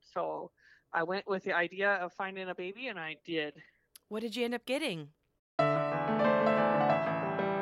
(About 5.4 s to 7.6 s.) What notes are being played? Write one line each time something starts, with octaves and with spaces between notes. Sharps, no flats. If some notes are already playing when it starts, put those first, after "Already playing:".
D3 E5
D3
E2
A3
D5
A3 C5
A3
E5
E2 D5
D3
F#5
A1 E5
A1
G3
G3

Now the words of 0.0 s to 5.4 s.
So I went with the idea of finding a baby, and I did. What did you end up getting?